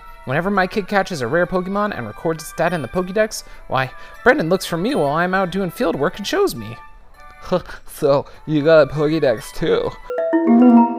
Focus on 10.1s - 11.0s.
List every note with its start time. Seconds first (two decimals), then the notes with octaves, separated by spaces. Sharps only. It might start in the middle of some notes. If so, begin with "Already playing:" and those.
Already playing: B4
10.18 E5
10.33 E4
10.47 A#3 G4
10.59 B3 B4
10.69 A#3
10.77 A#5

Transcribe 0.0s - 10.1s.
Whenever my kid catches a rare Pokemon and records its data in the Pokédex, why, Brendan looks for me while I'm out doing field work and shows me. so, you got a Pokédex too?